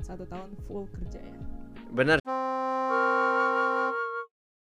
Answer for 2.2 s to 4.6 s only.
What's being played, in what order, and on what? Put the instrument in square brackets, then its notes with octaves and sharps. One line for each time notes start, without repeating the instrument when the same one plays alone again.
[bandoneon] C4
[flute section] A#4 C#6 F6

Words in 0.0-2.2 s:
satu tahun full kerja ya. Bener